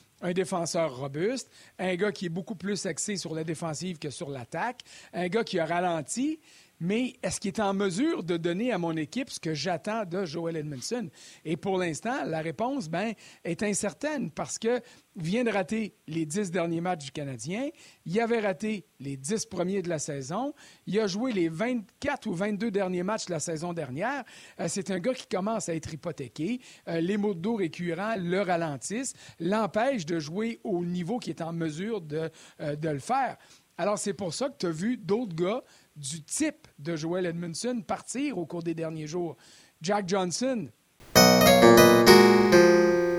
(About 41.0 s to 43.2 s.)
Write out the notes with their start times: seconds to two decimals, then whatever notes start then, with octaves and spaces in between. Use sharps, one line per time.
41.16 B1 D#5 F#5
41.41 D#5
41.46 C#5 F5
41.62 A#2
41.77 B4 D#5
42.07 G#3 F#4 A#4
42.52 F3